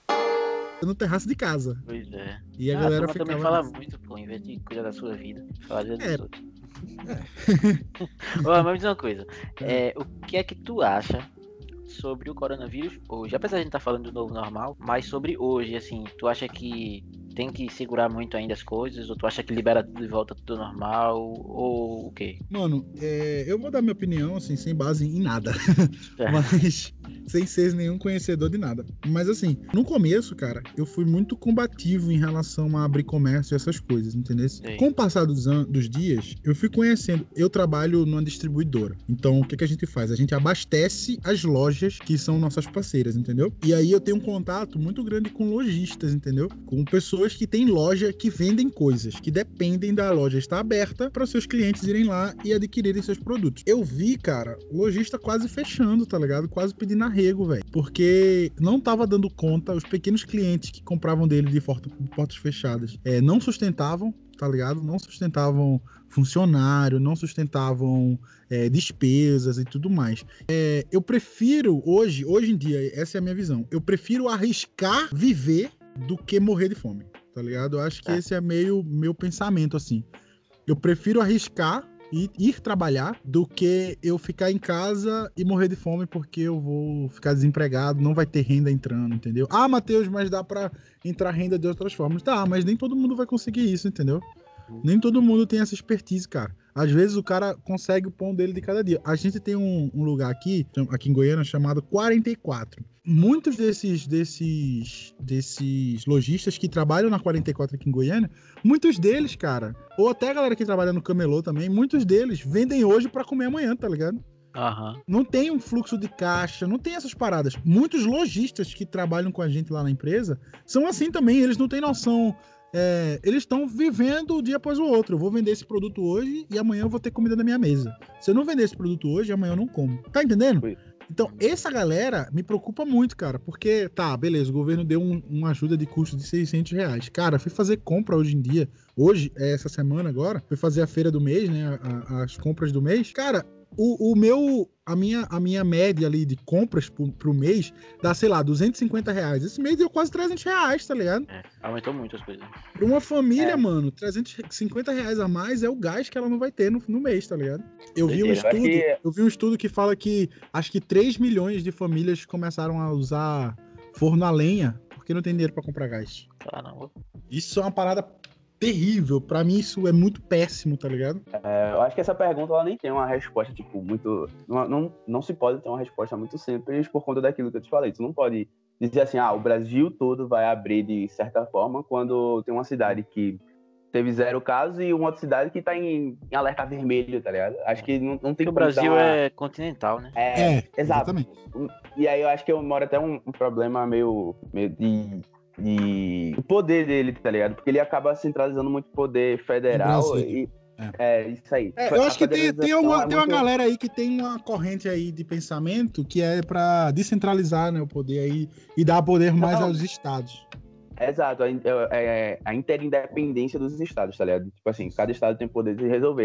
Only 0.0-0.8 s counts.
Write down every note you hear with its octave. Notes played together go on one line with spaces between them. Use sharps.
D4 G#4 A#4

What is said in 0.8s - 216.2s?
Eu no terraço de casa. Pois é. E a Ah, galera turma ficava. também fala muito, pô, em vez de cuidar da sua vida, falar da vida É. dos. Ó, mas me diz uma coisa. É, o que é que tu acha sobre o coronavírus hoje? Apesar de a gente estar falando do novo normal, mas sobre hoje, assim, tu acha que tem que segurar muito ainda as coisas? Ou tu acha que libera tudo e volta tudo normal? Ou o quê? Mano, é, eu vou dar minha opinião, assim, sem base em nada. É. Mas sem ser nenhum conhecedor de nada. Mas assim, no começo, cara, eu fui muito combativo em relação a abrir comércio e essas coisas, entendeu? Sim. Com o passar dos, dos dias, eu fui conhecendo. Eu trabalho numa distribuidora. Então, o que, que a gente faz? A gente abastece as lojas que são nossas parceiras, entendeu? E aí eu tenho um contato muito grande com lojistas, entendeu? Com pessoas que têm loja que vendem coisas, que dependem da loja estar aberta para seus clientes irem lá e adquirirem seus produtos. Eu vi, cara, lojista quase fechando, tá ligado? Quase pedindo arrego, velho. Porque não tava dando conta, os pequenos clientes que compravam dele de porta- portas fechadas é, não sustentavam, tá ligado? Não sustentavam funcionário, não sustentavam é, despesas e tudo mais. É, eu prefiro hoje, hoje em dia, essa é a minha visão. Eu prefiro arriscar viver do que morrer de fome, tá ligado? Eu acho que É. esse é meio meu pensamento assim. Eu prefiro arriscar e ir trabalhar do que eu ficar em casa e morrer de fome porque eu vou ficar desempregado, não vai ter renda entrando, entendeu? Ah, Matheus, mas dá pra entrar renda de outras formas. Tá, mas nem todo mundo vai conseguir isso, entendeu? Nem todo mundo tem essa expertise, cara. Às vezes o cara consegue o pão dele de cada dia. A gente tem um, um lugar aqui, aqui em Goiânia, chamado 44. Muitos desses, desses, desses lojistas que trabalham na 44 aqui em Goiânia, muitos deles, cara, ou até a galera que trabalha no camelô também, muitos deles vendem hoje pra comer amanhã, tá ligado? Aham. Não tem um fluxo de caixa, não tem essas paradas. Muitos lojistas que trabalham com a gente lá na empresa são assim também, eles não têm noção. É, eles estão vivendo o dia após o outro. Eu vou vender esse produto hoje e amanhã eu vou ter comida na minha mesa. Se eu não vender esse produto hoje, amanhã eu não como. Tá entendendo? Foi. Então, essa galera me preocupa muito, cara, porque, tá, beleza, o governo deu um- uma ajuda de custo de 600 reais. Cara, fui fazer compra hoje em dia, hoje, é essa semana agora, fui fazer a feira do mês, né, a- as compras do mês. Cara, o, o meu, a minha, a minha média ali de compras pro, pro mês dá, sei lá, 250 reais. Esse mês deu quase 300 reais, tá ligado? É, aumentou muito as coisas. Pra uma família, É. mano, 350 reais a mais é o gás que ela não vai ter no, no mês, tá ligado? Eu vi um estudo, que- eu vi um estudo que fala que acho que 3 milhões de famílias começaram a usar forno a lenha porque não tem dinheiro pra comprar gás. Caramba. Isso é uma parada terrível. Pra mim isso é muito péssimo, tá ligado? É, eu acho que essa pergunta ela nem tem uma resposta, tipo, muito. Não, não, não se pode ter uma resposta muito simples por conta daquilo que eu te falei. Tu não pode dizer assim, ah, o Brasil todo vai abrir de certa forma quando tem uma cidade que teve zero casos e uma outra cidade que tá em, em alerta vermelho, tá ligado? Acho que não, não tem o Brasil uma- é continental, né? É, exato. exatamente. E aí eu acho que eu moro até um, um problema meio, meio de, de o poder dele, tá ligado? Porque ele acaba centralizando muito poder federal e é. isso aí. É, A eu acho que tem, tem, uma, é tem uma muito- galera aí que tem uma corrente aí de pensamento que é pra descentralizar né, o poder aí e dar poder mais Não. aos estados. Exato, a, in- é- é- a interindependência dos estados, tá ligado? Tipo assim, cada estado tem poder de resolver.